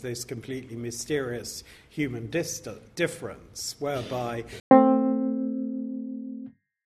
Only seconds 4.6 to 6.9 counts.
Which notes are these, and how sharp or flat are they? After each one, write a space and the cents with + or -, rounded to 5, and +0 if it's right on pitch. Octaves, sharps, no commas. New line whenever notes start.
A3 +25 C4 +10